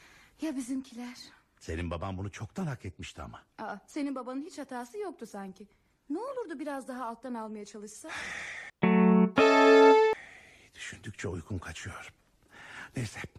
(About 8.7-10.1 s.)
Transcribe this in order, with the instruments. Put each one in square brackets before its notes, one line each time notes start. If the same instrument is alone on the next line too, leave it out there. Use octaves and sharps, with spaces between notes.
[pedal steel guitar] F#3 A3
[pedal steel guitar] C#4 D#5 E5 [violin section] A4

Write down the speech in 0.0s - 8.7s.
Ya bizimkiler? Senin baban bunu çoktan hak etmişti ama. Aa, senin babanın hiç hatası yoktu sanki. Ne olurdu biraz daha alttan almaya çalışsa?